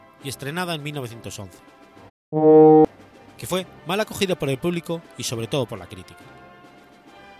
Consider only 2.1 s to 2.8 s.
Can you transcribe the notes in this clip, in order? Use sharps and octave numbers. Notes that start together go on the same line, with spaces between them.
D#3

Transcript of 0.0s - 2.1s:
y estrenada en 1911,